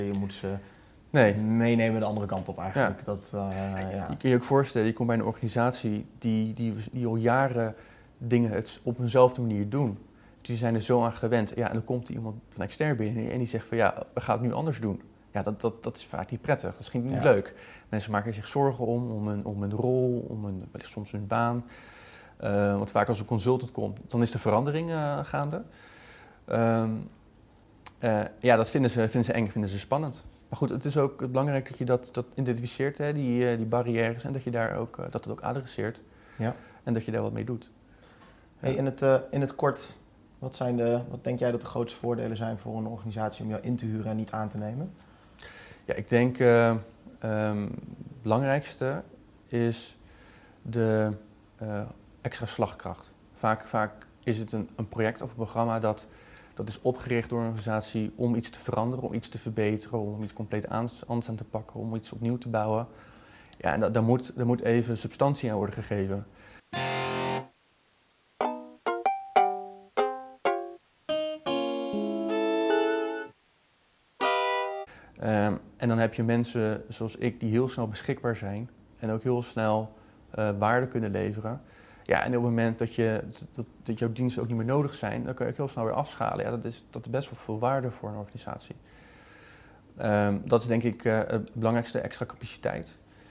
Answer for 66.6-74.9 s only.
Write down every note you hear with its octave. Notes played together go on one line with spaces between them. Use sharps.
C3 F4
B3 D#4 A5
F4 A#4
G5
G3 F#5 G5
C4 G#4 C5
F4 G4 C#5
D#4
A#3 C#4 F4
G#3 E4
A4
G#4 F#6
G4 B4 D#5 F5